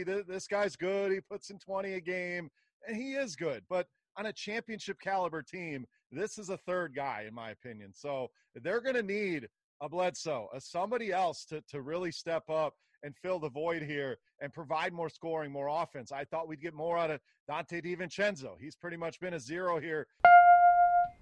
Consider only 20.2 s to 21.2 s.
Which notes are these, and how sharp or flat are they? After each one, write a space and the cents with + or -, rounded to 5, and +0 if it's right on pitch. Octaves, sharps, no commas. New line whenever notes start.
F5 +15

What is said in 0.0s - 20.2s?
This guy's good. He puts in 20 a game, and he is good. But on a championship caliber team, this is a third guy, in my opinion. So they're going to need a Bledsoe, a somebody else to, to really step up and fill the void here and provide more scoring, more offense. I thought we'd get more out of Donte DiVincenzo. He's pretty much been a zero here,